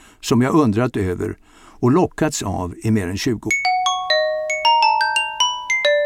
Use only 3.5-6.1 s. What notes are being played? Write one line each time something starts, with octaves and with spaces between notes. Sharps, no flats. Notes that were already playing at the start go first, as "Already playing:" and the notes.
C#7
F#5
C#6
D#5
C#7
A#5
A5
G6
F7
B5
C7
D5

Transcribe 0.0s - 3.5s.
som jag undrat över och lockats av i mer än 20